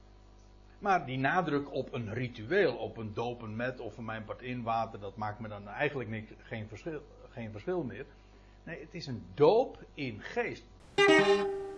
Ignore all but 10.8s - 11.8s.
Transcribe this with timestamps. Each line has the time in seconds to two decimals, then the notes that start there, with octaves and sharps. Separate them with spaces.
10.98 G4
11.08 D#4
11.18 G3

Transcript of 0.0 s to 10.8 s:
Maar die nadruk op een ritueel, op een dopen met of een mijn part in water, dat maakt me dan eigenlijk niet, geen, verschil, geen verschil meer. Nee, het is een doop in geest.